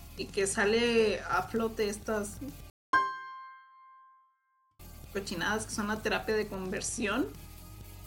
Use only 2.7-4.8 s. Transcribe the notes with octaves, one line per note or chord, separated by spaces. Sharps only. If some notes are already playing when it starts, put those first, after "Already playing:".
C6 G6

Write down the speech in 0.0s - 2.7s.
y que sale a flote estas